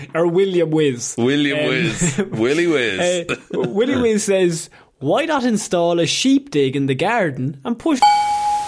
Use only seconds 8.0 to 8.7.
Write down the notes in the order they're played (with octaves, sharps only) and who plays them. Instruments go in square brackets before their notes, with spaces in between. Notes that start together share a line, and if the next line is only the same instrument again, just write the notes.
[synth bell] G#5